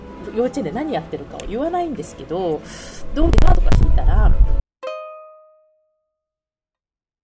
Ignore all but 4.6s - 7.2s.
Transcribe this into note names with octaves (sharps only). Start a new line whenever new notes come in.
C5 D#5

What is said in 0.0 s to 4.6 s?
幼稚園で何やってるかを言わないんですけどどうですかとか聞いたら